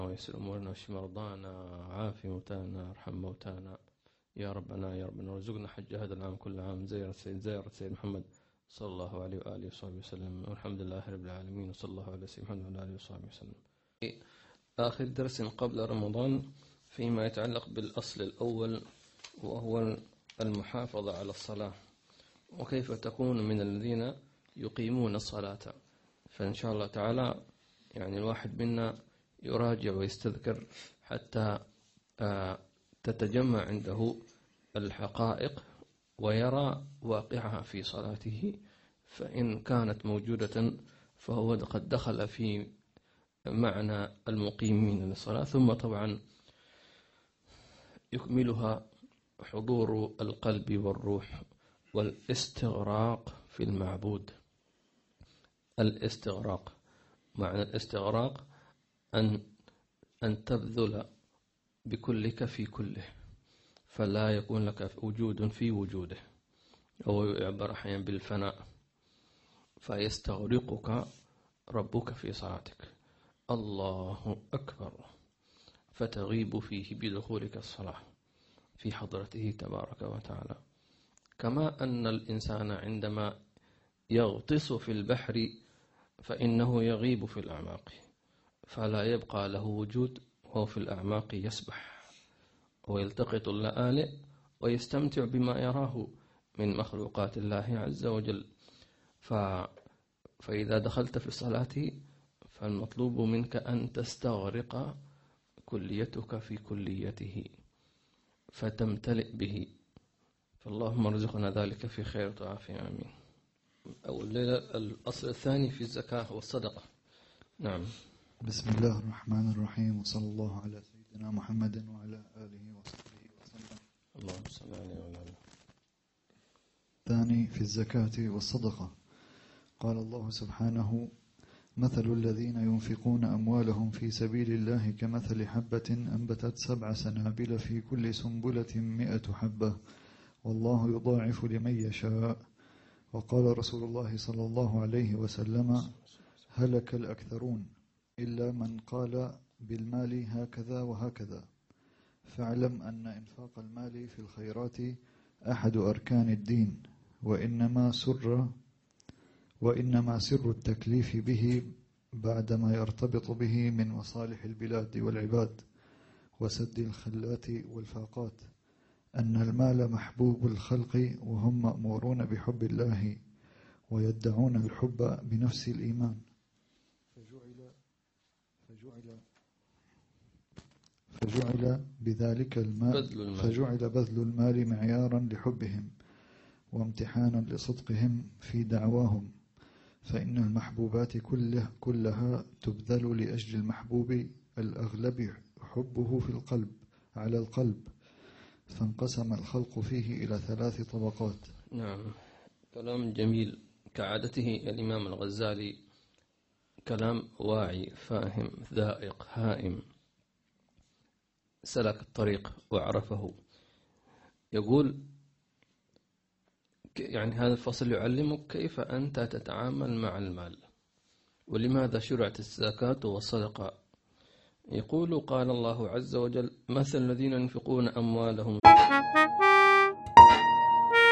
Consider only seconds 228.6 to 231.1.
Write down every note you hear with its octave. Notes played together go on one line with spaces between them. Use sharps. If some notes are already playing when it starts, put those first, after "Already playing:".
E4 G#5
C#4
D#4
G4
A#5
A#4